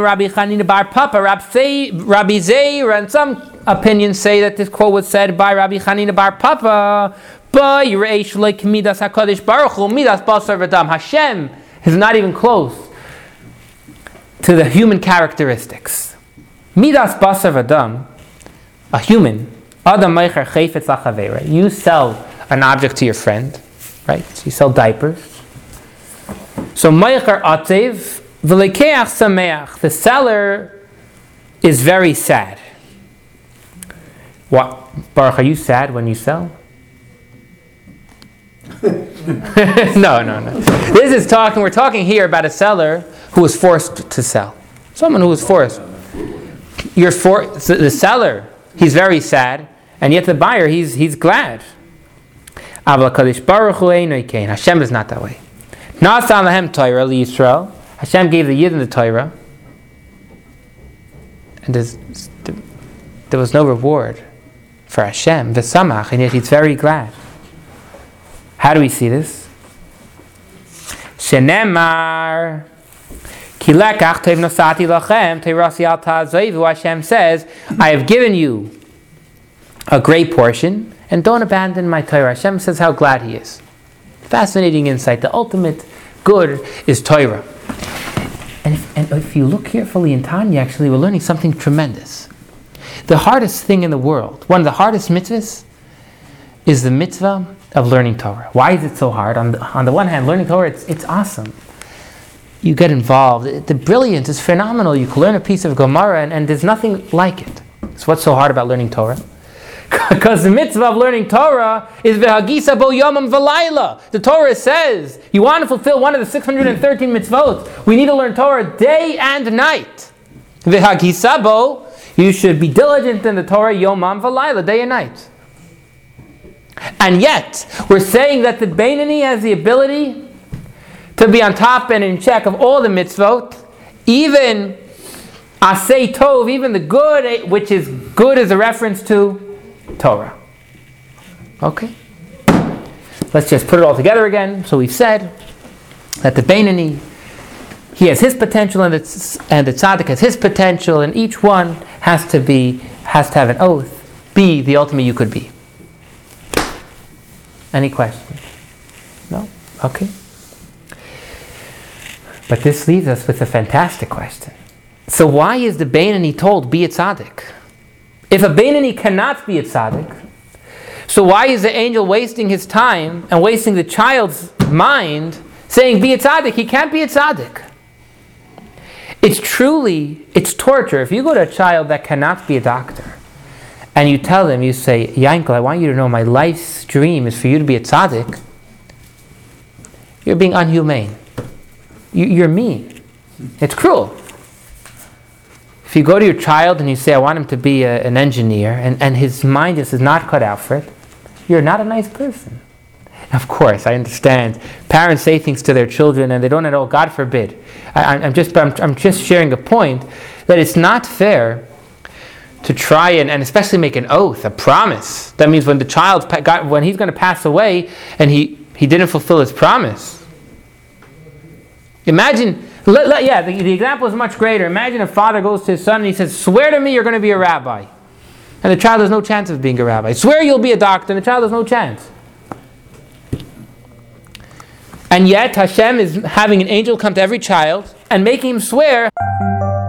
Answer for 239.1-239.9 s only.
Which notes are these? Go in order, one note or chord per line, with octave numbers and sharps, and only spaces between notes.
F5
G2 G5
G3 F5
G2 D5